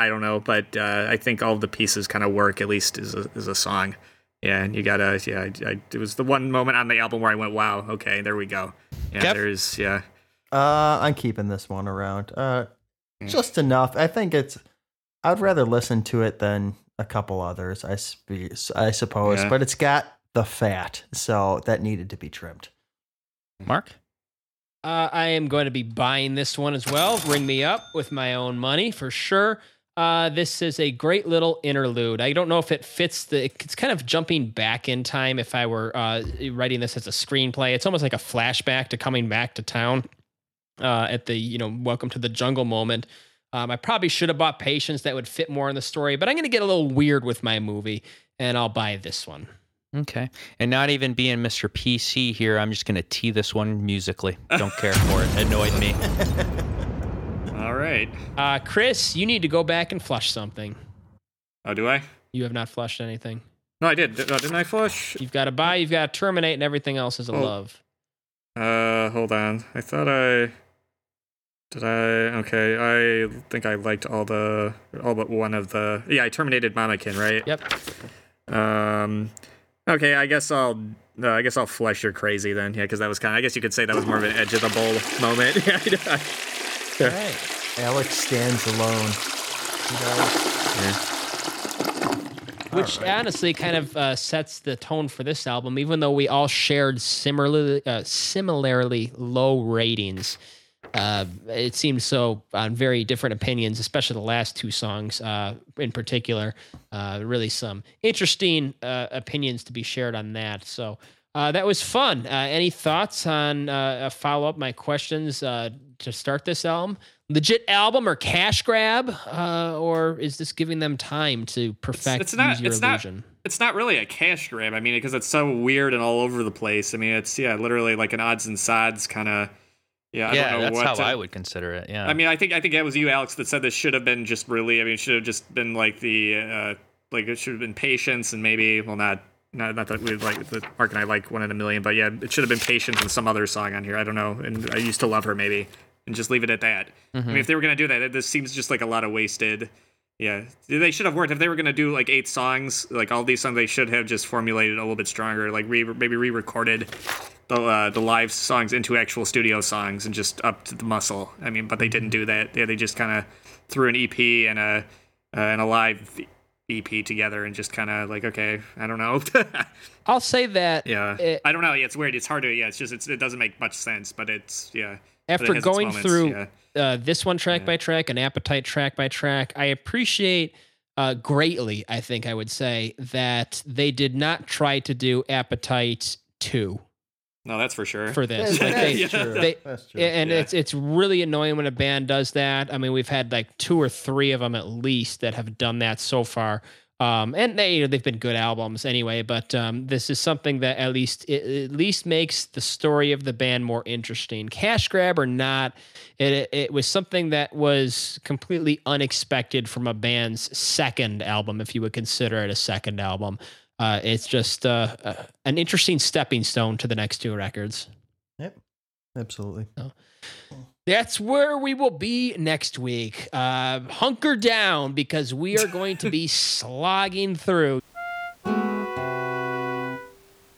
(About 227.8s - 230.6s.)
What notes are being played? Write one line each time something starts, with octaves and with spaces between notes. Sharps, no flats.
F5
G#3 A3 B3 F#4 B4
C3